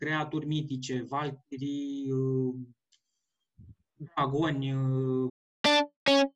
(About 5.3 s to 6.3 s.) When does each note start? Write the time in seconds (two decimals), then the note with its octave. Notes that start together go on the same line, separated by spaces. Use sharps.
5.65 D4
6.08 C#4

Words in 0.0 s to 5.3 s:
creaturi mitice, valchirii, uh, dragoni, uh,